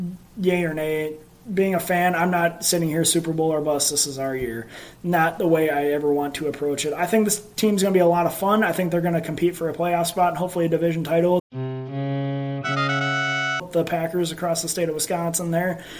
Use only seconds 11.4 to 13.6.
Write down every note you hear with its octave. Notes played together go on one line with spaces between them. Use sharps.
C3
C#3
C#3 E5 F#5
D#5 F5
E5 F#5
E5 F#5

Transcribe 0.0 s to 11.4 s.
yay or nay. Being a fan, I'm not sitting here Super Bowl or bust. This is our year. Not the way I ever want to approach it. I think this team's going to be a lot of fun. I think they're going to compete for a playoff spot and hopefully a division title